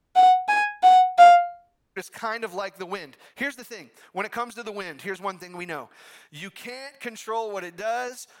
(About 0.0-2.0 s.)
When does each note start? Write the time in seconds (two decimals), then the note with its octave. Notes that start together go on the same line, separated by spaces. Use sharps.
0.16 F#5
0.49 G#5
0.83 F#5
1.18 F5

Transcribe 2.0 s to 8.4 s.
is kind of like the wind. Here's the thing when it comes to the wind, here's one thing we know you can't control what it does,